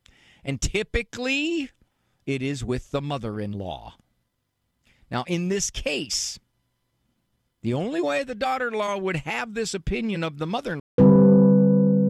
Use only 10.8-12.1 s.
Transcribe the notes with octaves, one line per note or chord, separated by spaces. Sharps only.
D3 G3 C4 E4 B4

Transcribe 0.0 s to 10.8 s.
And typically, it is with the mother in law. Now, in this case, the only way the daughter in law would have this opinion of the mother in